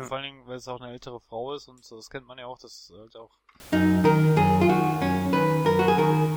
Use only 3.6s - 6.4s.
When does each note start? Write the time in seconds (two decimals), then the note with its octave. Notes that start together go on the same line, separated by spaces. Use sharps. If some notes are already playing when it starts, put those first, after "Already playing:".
3.72 F#2 D#4
4.04 D#3 A#4
4.36 F#2 G#4
4.61 F4
4.69 D#3 F#4
5.01 F#2 C#4
5.33 D#3 B4
5.66 F#2 A#4
5.79 F#4
5.88 G#4
5.98 D#3 A#4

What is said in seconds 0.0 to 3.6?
Vor allen Dingen, weil es auch eine ältere Frau ist und das kennt man ja auch, dass halt auch